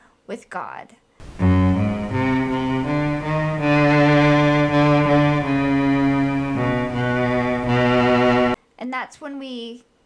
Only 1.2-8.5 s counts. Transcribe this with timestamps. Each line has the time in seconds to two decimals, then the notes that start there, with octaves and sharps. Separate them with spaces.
1.39 F#2
1.76 G#2
2.12 C3
2.49 C3
2.86 D3
3.23 D#3
3.60 D3
4.71 D3
5.08 D3
5.45 C#3
6.55 B2
6.93 B2
7.66 B2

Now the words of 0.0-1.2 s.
with God.